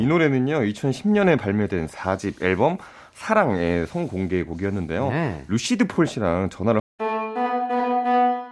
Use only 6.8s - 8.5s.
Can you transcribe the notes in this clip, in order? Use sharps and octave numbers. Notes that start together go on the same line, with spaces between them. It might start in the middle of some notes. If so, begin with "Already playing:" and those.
A3
B3
B3
B3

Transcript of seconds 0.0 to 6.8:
이, 이 노래는요 2010년에 발매된 4집 앨범 사랑의 선공개 곡이었는데요. 네. 루시드 폴 씨랑 전화를